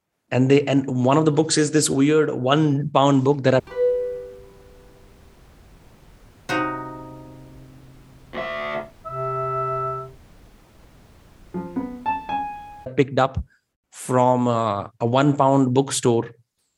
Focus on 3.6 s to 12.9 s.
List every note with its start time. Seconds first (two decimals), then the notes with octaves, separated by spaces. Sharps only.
3.67 G4 B4
6.49 C3 D#4 F#4
8.34 D2 E5
9.06 C3 E5
11.54 F3
11.76 B3
12.06 A5
12.29 G#5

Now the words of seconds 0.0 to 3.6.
And they and one of the books is this weird one pound book that I